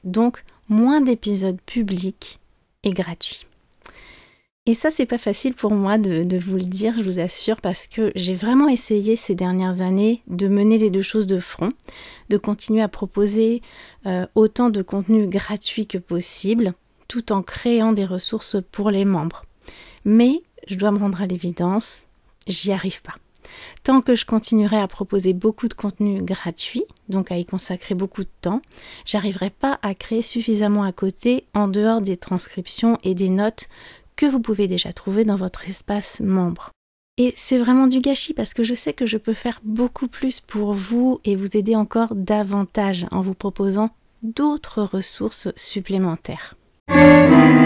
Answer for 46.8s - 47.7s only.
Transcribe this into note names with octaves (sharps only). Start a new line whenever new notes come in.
E2 D4 C#5
D#3 B3 C4 E4